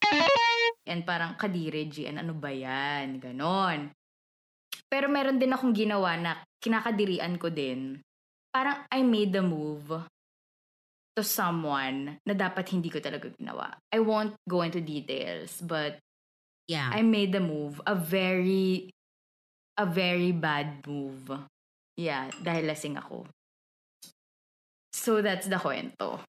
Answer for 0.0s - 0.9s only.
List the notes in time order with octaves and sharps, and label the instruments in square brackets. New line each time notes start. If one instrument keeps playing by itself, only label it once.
[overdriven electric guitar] G#4
D4
E4
C#5
A#4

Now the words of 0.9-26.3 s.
And parang, kadire, Gian, ano ba yan? Ganon. Pero meron din akong ginawa na kinakadirian ko din. Parang I made the move to someone na dapat hindi ko talaga ginawa. I won't go into details, but yeah. I made the move. A very, a very bad move. Yeah, dahil lasing ako. So that's the kwento.